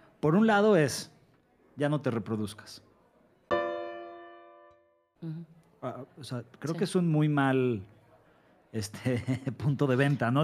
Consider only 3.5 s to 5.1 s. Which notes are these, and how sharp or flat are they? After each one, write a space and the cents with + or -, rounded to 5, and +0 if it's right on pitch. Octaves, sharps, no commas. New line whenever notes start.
F4 -20 B4 +30 D5 +0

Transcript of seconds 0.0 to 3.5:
por un lado es, ya no te reproduzcas.